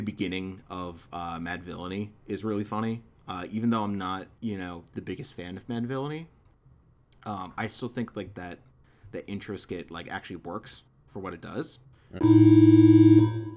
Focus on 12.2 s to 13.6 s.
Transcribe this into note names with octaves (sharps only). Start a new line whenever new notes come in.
A2 D#4 E4